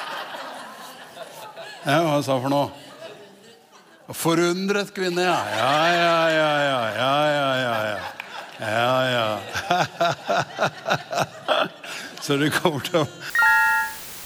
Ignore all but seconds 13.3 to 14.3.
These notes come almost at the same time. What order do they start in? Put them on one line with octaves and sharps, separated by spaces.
A#6 F6 A5 G#6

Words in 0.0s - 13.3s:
Hva sa du for noe? Forundret kvinne, ja. Ja, ja, ja, ja. ja, ja, ja, ja. ja, ja. Så du kommer til å